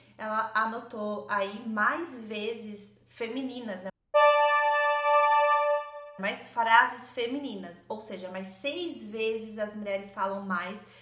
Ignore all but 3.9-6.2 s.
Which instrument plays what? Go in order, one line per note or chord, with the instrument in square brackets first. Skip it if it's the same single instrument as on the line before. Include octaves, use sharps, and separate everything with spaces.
[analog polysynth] D5 A5